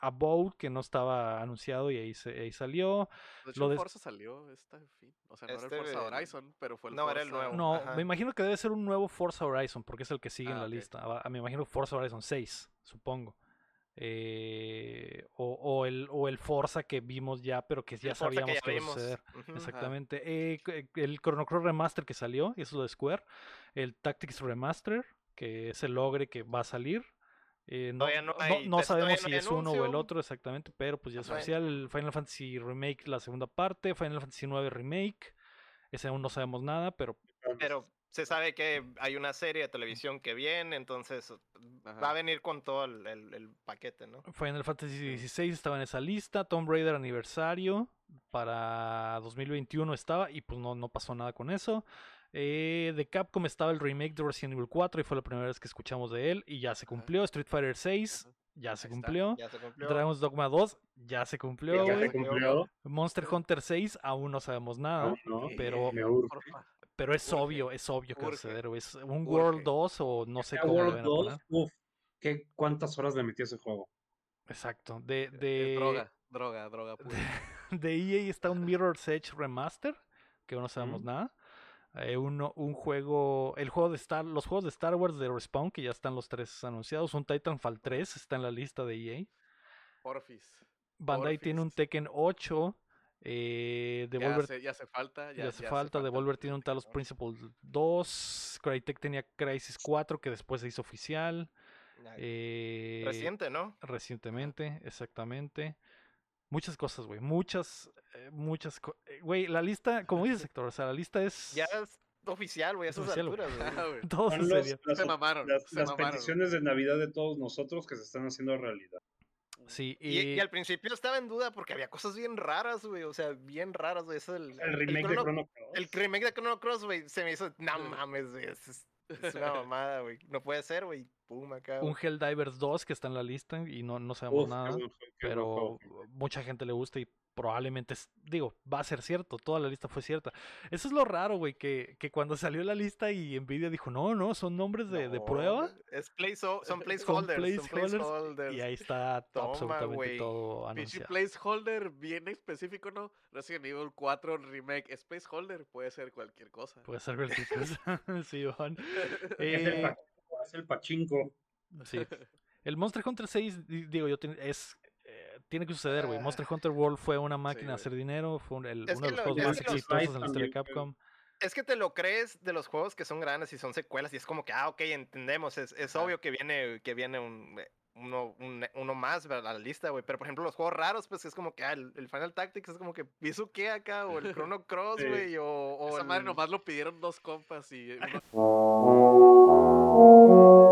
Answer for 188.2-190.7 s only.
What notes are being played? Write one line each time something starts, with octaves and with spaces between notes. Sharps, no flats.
A2
B2
F#4
E2
A#3
F#3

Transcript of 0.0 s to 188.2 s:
About, que no estaba anunciado y ahí, se- ahí salió. De hecho, Lo el de- Forza salió esta fin. O sea, no era Este, el Forza eh, Horizon, pero fue el no, era el Forza- nuevo. No, Ajá. me imagino que debe ser un nuevo Forza Horizon, porque es el que sigue en Ah, la lista. Ah, Me imagino Forza Horizon 6, supongo. Eh, o, o el, o el Forza que vimos ya, pero que ya El sabíamos que, ya iba a suceder. Exactamente. Eh, c- el Chrono Cross Remaster que salió, eso es lo de Square. El Tactics Remaster, que es el Ogre que va a salir. Eh, no, no no- hay- no sabemos si es uno o el otro exactamente, pero pues ya es oficial. El Final Fantasy Remake, la segunda parte. Final Fantasy IX Remake. Ese aún no sabemos nada, pero Pero se sabe que hay una serie de televisión que viene, entonces Ajá. va a venir con todo el, el- el paquete, ¿no? Final Fantasy XVI estaba en esa lista. Tomb Raider aniversario para 2021 estaba y pues no, no pasó nada con eso. Eh, de Capcom estaba el remake de Resident Evil 4 y fue la primera vez que escuchamos de él y ya se cumplió. Street Fighter 6 Ajá. ya se cumplió. Ya se cumplió. Dragon's Dogma 2 ya se cumplió. Ya se cumplió. Monster Hunter 6 aún no sabemos nada. No. pero- Me. Pero es obvio, es obvio que va a Urge. suceder. güey. Es un. World 2 o no sé cómo World van a 2, poner. uf, ¿qué, ¿cuántas horas le metí a ese juego? Exacto. De, Es de, droga, droga, droga. pura. de EA está un Mirror's Edge Remaster, que no sabemos nada. Eh, uno- un juego, el juego de Star, los juegos de Star Wars de Respawn, que ya están los tres anunciados. Un Titanfall 3 está en la lista de EA. Porfis. Bandai tiene un. Tekken 8. Eh, Ya Devolver hace, ya hace falta. ya, Ya, hace falta. Devolver tiene un Talos. Principle 2. Crytek tenía Crisis 4, que después se hizo oficial. Eh, Reciente, ¿no? Recientemente, exactamente. Muchas cosas, güey. Muchas, eh, muchas cosas. Güey, la lista, como dices, Héctor, o sea, la lista es. Ya es oficial, güey, a Es esas alturas, güey. Ah, güey. Todo Son los- sucedió. las, Se mamaron, las- se las mamaron. peticiones de Navidad de todos nosotros que se están haciendo realidad. Sí, Y, y, y al principio estaba en duda porque había cosas bien raras, güey. O sea, bien raras, güey. Eso el, El remake de Chrono- Chrono Cross. El remake de Chrono Cross, güey, se me hizo. No mames, güey. Es, una mamada, güey. No puede ser, güey. Pum, acá. un güey. Helldivers 2 que está en la lista y no, no sabemos Uf, nada. qué pero mucha gente le gusta y probablemente, es- digo, va a ser cierto, toda la lista fue cierta. Eso es lo raro, güey, que, que cuando salió la lista y Nvidia dijo, no, no, son nombres de, prueba. Es place, son Son placeholders. Son placeholders. Y ahí está to- Toma, absolutamente güey. todo anunciado. placeholder bien específico, ¿no? Resident Evil 4 Remake. Es placeholder, puede ser cualquier cosa. Puede ser cualquier cosa. sí, el Eh, pachinko, es el pachinko. sí. El Monster Hunter 6, di- digo yo, tiene- es, eh, tiene que suceder, güey. Ah. Monster Hunter World fue una máquina de hacer dinero, fue un- el- Es uno de los lo- juegos más exitosos en la historia de Capcom. Es que te lo crees de los juegos que son grandes y son secuelas y es como que, ah, ok, entendemos. Es, obvio que viene, que viene un, eh, uno, un- uno más ¿verdad? a la lista, güey. Pero por ejemplo, los juegos raros, pues es como que, ah, el, el Final Tactics es como que, ¿hizo qué acá? O el Chrono Cross, Sí. güey. O, o Esa el- madre nomás lo pidieron dos compas y uno